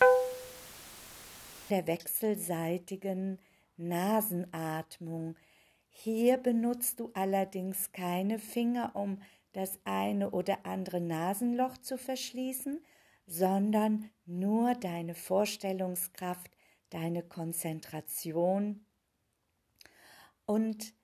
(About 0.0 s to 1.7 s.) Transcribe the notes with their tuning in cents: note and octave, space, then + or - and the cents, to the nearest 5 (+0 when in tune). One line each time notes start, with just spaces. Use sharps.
B4 +40 G5 +0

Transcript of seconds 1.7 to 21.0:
der wechselseitigen Nasenatmung. Hier benutzt du allerdings keine Finger, um das eine oder andere Nasenloch zu verschließen, sondern nur deine Vorstellungskraft, deine Konzentration und